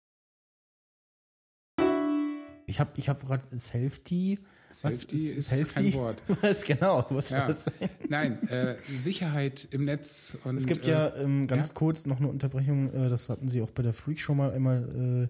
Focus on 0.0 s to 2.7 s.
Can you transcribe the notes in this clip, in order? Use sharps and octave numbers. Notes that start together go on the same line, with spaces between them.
D4 E4 F#4 E5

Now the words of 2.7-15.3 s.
Ich habe ich hab gerade Safety. Safety ist Safety? kein Wort. Was genau? Was ja. das sein? Nein, äh, Sicherheit im Netz. Und, Es gibt äh, ja ähm, ganz ja? kurz noch eine Unterbrechung, äh, das hatten sie auch bei der Freak schon mal einmal